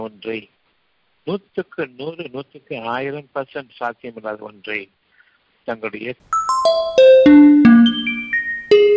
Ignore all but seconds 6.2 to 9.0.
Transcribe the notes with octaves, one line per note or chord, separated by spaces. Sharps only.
E6
C6
E5
C5
D4
A#3
G7
D7
A#6
G#4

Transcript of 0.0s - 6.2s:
ஒன்றை நூற்றுக்கு நூறு நூற்றுக்கு ஆயிரம் பர்சன்ட் சாத்தியமில்லாத ஒன்றை தங்களுடைய